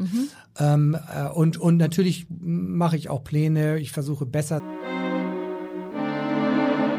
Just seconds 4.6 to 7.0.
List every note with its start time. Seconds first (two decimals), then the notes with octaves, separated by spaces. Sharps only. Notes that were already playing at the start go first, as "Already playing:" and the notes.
Already playing: F#3 D#4
4.83 C4 C5
5.93 D3 A3 C4 D4 D#4 D5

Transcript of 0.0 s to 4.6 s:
Mhm. Ähm, äh, und, und natürlich mache ich auch Pläne. Ich versuche besser